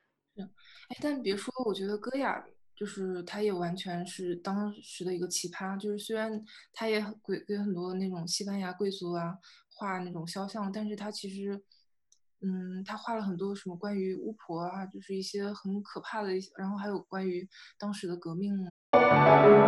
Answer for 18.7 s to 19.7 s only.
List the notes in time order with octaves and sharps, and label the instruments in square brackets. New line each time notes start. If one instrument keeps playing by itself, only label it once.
[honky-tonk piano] B3 D5 F#5
D2
A5
C#3 E5 G#5
G#3